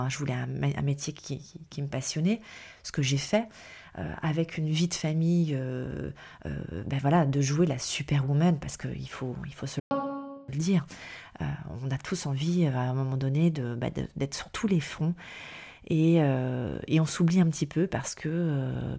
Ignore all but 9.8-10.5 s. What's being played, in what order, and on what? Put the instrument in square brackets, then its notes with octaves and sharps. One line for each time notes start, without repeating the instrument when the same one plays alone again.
[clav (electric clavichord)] C#4